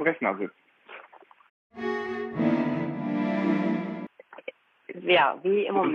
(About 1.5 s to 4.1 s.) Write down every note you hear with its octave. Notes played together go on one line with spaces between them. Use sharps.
A#3 F#4 G#4
D3 D#3 F3 A#3 B3 E4
F3 G3 A#3 D4 E4 F4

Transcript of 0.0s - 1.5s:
Rechner sitzt.